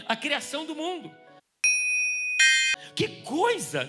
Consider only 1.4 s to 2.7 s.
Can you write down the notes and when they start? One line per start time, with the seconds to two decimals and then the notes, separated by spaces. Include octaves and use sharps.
1.64 D#7
2.39 G6 A#6 C7 D#7 G7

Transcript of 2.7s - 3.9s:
Que coisa!